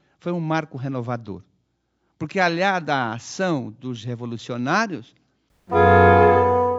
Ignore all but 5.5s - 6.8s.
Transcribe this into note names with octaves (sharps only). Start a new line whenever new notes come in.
F#2 B3 F4 G#4 A4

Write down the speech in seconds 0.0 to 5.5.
foi um marco renovador. Porque aliada à ação dos revolucionários,